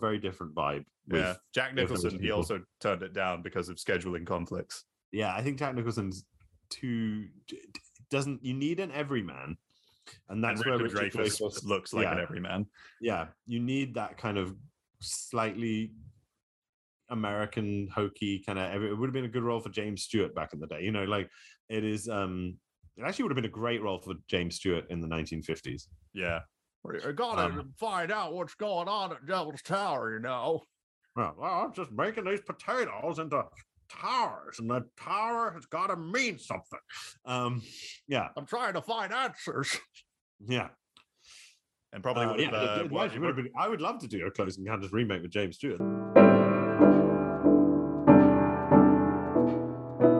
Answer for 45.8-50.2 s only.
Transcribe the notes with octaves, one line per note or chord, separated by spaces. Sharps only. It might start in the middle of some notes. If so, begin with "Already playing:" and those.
Already playing: A2 G3 E4
A2 G3 C4 E4
D2 D3 G3 B3 E4
D2 D3 G3 B3 E4
E2 C3 G3 D4 A4
E2 C3 G3 D4 A4
B2 B3 E4
B2 B3 E4